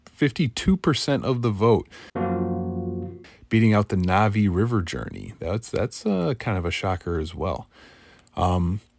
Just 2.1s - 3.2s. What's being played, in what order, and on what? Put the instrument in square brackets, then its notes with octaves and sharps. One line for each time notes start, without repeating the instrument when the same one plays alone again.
[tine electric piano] F#2 F3 A#3 F4 F#4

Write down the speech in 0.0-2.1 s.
52% of the vote,